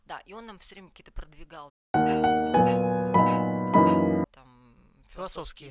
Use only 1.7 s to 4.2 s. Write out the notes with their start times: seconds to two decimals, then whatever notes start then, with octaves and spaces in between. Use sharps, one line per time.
1.94 D#2 D#3 A#3 D#4 F#5
2.24 F#5
2.54 A#2 F#3 B3 G#5
3.14 A#2 F#3 B3 D#4 B5
3.74 F#2 E3 A#3 D#4 B5